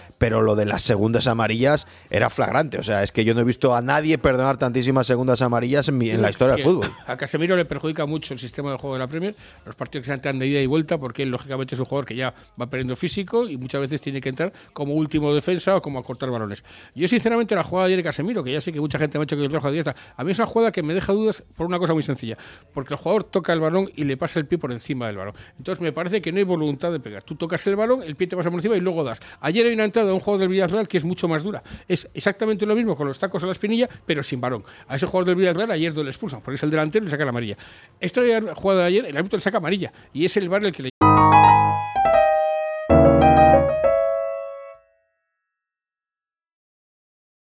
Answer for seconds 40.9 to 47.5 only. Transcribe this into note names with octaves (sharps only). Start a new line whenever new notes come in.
G#2 D#3 B5 D#6
A#5 C#6
G#5 B5
A#5
G#5 B5
G5
E5
D#5 G5
D#2 C#3 E3 C#5 E5
C#5 E5
D#5 G5
D#5 G5
C#5
D#5
C#5 E5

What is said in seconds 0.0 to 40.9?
pero lo de las segundas amarillas era flagrante. O sea, es que yo no he visto a nadie perdonar tantísimas segundas amarillas en, mi- en la historia del fútbol. A Casemiro le perjudica mucho el sistema de juego de la Premier, los partidos que se han de ida y vuelta, porque él, lógicamente, es un jugador que ya va perdiendo físico y muchas veces tiene que entrar como último defensa o como a cortar balones. Yo, sinceramente, la jugada de ayer de Casemiro, que ya sé que mucha gente me ha dicho que es roja directa, a mí es una jugada que me deja dudas por una cosa muy sencilla, porque el jugador toca el balón y le pasa el pie por encima del balón. Entonces, me parece que no hay voluntad de pegar. Tú tocas el balón, el pie te pasa por encima y luego das. Ayer hay una entrada de un jugador del Villarreal que es mucho más dura. Es exactamente lo mismo con los tacos a la espinilla, pero sin balón. A ese jugador del Villarreal ayer no le expulsan, porque es el delantero y le saca la amarilla. Esta jugada de ayer, el árbitro le saca amarilla y es el bar el que le